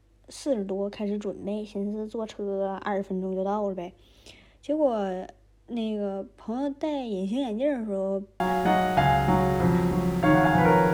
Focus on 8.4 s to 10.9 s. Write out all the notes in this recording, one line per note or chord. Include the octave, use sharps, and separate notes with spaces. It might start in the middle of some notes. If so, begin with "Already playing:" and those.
Already playing: F#3 F5 G#5
F#3 D#5 F#5
C#2 F5 G#5
F#3
F2
F#3
D#3 C#5 F5
F#5
F5 G#5
F2 B4
A#4 C#5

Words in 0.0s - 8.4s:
四十多开始准备，寻思坐车二十分钟就到了呗。结果那个朋友戴隐形眼镜的时候